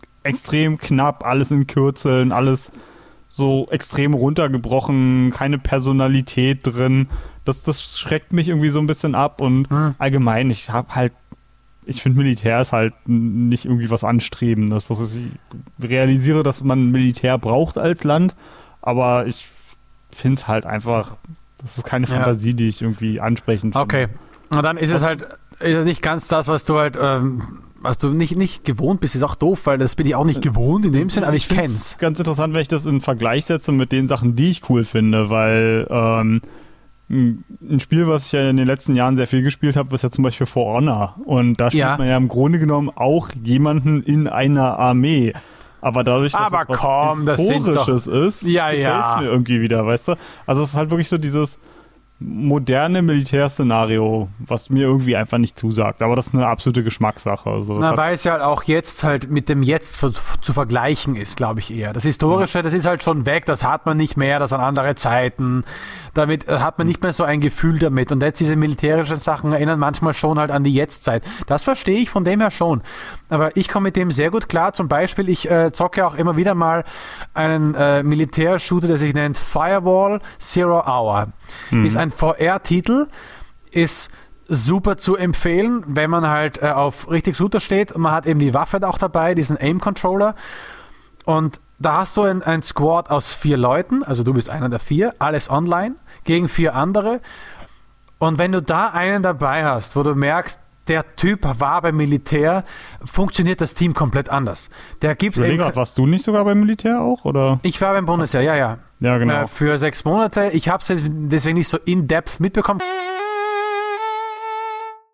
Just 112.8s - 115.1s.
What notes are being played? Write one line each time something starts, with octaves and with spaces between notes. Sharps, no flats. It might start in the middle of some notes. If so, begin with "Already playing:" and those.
Already playing: F#4
G#4
A4
A4